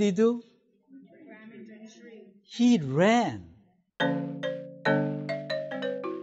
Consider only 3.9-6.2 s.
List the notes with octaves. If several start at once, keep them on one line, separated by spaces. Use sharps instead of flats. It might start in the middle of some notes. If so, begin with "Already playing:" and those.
D3 F3 A#3 C#4 C5 D5
C5 D5
D3 G3 B3 D4 C#5 D#5
D5 E5
C#5 D#5
G3 C4 C5 D5
B4 C#5
E4 F#4